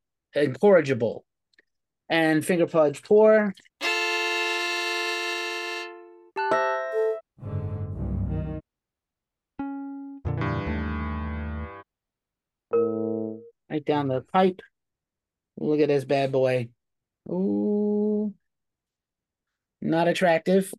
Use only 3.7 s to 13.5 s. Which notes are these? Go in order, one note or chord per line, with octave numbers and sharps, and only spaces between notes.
F4 A4
G4 A5 F#6
C5 E5 A#6
A4
F#1 G#2 D3
F#1 C2 G2
D#3
C#4
F2 A#2 D3
G2 E3
D#2 A3
A2 A#4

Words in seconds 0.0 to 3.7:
incorrigible. And finger fudge pour